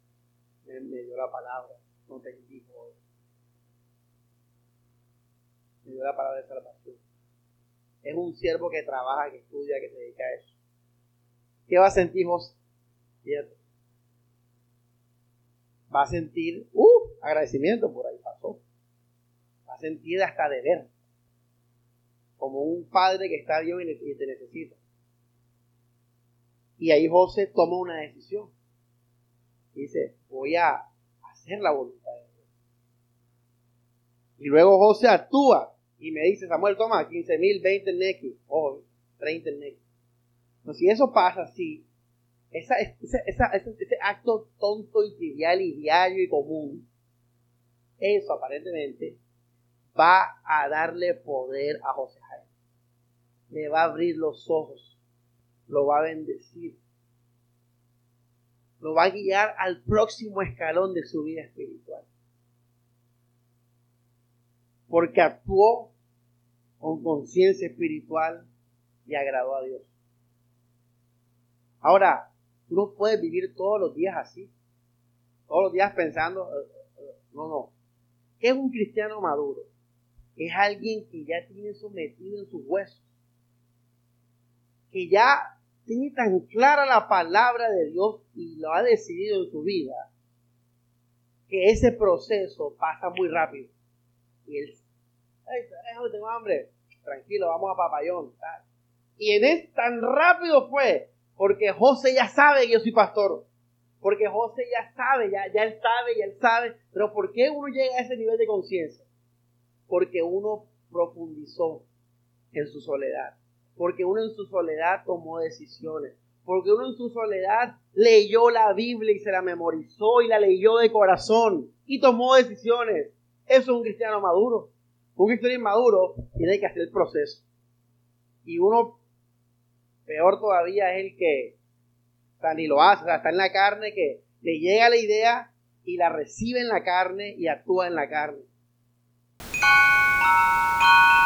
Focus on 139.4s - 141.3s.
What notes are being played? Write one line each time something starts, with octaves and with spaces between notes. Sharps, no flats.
D#7
G#5 C#6 F#6 C#7
A#5 E6
A#5 C#6 F#6 D#7
E7